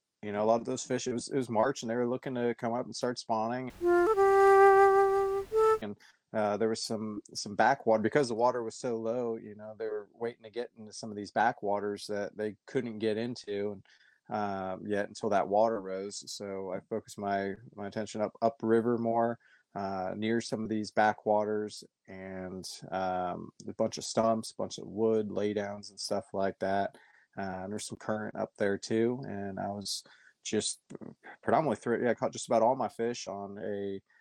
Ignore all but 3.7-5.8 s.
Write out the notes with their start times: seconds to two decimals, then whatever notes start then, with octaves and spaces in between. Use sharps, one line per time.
3.81 F4
4.07 A4
4.15 G4
5.52 A4